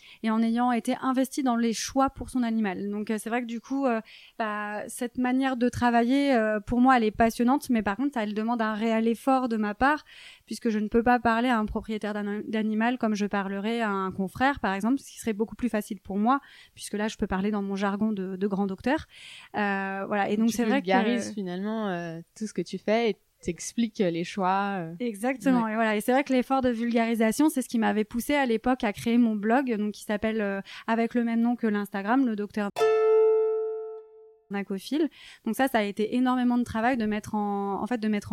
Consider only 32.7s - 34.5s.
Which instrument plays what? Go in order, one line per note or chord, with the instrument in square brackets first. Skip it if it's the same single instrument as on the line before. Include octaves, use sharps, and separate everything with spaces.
[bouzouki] A4 F5 A5